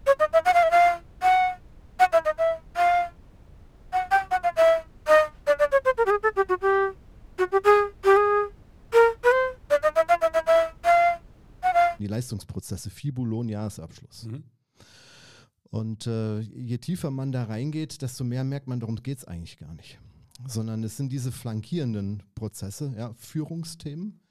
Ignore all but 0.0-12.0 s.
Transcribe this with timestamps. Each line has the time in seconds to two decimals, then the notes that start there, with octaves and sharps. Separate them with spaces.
0.07 C#5
0.20 D#5
0.33 E5
0.45 F#5
0.54 F5
0.63 E5
0.71 F5
1.23 F#5
1.99 F#5
2.13 E5
2.25 D#5
2.38 E5
2.76 F5
3.93 F#5
4.11 G5
4.31 F#5
4.43 F5
4.57 E5
5.08 D#5
5.47 D5
5.59 D5
5.72 C#5
5.85 C5
5.98 A#4
6.06 G4
6.10 G#4
6.23 A4
6.36 G4
6.49 F#4
6.62 G4
7.38 F#4
7.52 G4
7.65 G#4
8.04 G4
8.16 G#4
8.93 A#4
9.24 B4
9.32 C5
9.70 D5
9.83 D#5
9.96 E5
10.09 F5
10.21 E5
10.34 E5
10.47 E5
10.85 F5
11.63 F#5
11.74 F5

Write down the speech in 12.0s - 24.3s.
die Leistungsprozesse, Fibulon, Jahresabschluss. Mhm. Und äh, je tiefer man da reingeht, desto mehr merkt man, darum geht es eigentlich gar nicht. Sondern es sind diese flankierenden Prozesse, ja, Führungsthemen,